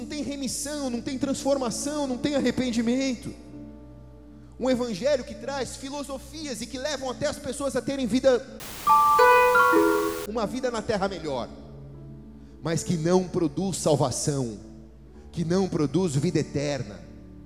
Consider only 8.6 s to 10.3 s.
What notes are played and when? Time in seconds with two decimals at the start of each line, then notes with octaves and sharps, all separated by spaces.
8.87 A5 D6
9.19 B4
9.55 C#6 F6
9.73 E4 G#4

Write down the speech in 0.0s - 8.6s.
tem remissão, não tem transformação, não tem arrependimento. Um evangelho que traz filosofias e que levam até as pessoas a terem vida,